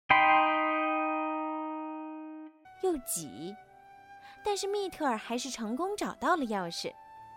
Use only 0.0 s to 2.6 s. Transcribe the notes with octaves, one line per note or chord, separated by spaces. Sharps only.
D#4 G5 B5 C6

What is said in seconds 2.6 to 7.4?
又挤，但是密特尔还是成功找到了钥匙，